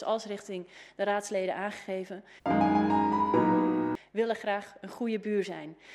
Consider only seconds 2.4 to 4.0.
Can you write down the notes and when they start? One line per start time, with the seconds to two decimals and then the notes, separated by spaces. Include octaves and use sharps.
2.46 F#2 D#3 G#3 F5
2.61 G#5
2.75 G#5
2.90 A#5
3.12 B5
3.33 A#2 F#3 B3 D#4 A#5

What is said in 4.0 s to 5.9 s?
willen graag een goede buur zijn.